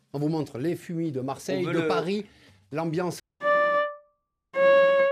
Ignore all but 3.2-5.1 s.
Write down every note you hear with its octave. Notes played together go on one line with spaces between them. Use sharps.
D5
C#5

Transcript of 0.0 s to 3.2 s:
On vous montre les fumis de Marseille, de le- Paris, l'ambiance